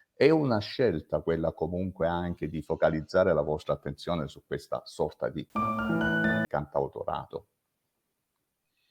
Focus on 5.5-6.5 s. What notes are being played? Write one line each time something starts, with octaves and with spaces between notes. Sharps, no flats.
A2 D6
F6
E3
F#6
A2 A6